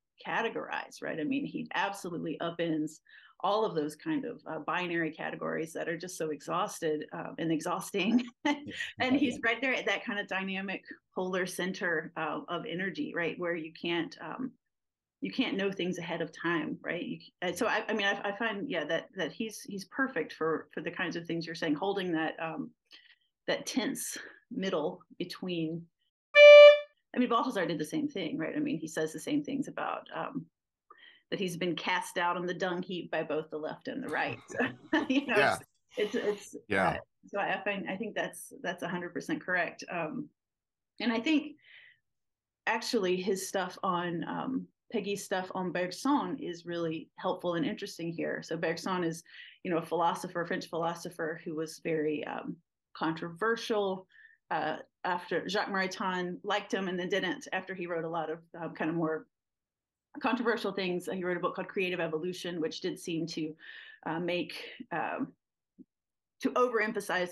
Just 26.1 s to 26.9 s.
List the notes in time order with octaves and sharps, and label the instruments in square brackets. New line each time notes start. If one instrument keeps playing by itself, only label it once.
[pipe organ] D5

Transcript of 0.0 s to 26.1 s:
categorize, right? I mean, he absolutely upends all of those kind of uh, binary categories that are just so exhausted uh, and exhausting. and he's right there at that kind of dynamic polar center uh, of energy, right, where you can't um, you can't know things ahead of time, right? You, so I, I mean, I, I, find yeah that that he's he's perfect for for the kinds of things you're saying, holding that um, that tense middle between.